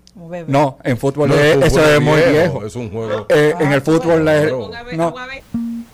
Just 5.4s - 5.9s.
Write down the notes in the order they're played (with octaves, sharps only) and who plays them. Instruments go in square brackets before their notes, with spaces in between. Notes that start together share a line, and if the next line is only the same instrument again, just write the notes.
[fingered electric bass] A#3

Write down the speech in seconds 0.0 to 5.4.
Bebé. No, en fútbol No, es- fútbol eso es es muy viejo, viejo. es un juego. Eh, en Ah, el fútbol la, claro. no,